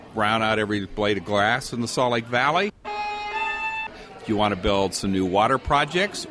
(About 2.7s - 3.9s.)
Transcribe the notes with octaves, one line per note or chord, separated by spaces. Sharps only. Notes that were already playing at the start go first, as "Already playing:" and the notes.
G#4
A5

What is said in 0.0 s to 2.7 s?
brown out every blade of grass in the Salt Lake Valley?